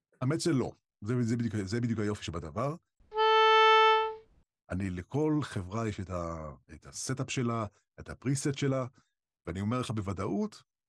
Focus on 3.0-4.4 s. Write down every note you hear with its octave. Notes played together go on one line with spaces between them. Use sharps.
A4